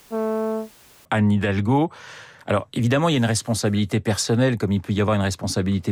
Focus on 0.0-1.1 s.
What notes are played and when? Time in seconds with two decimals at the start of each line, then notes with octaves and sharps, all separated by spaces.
0.12 A3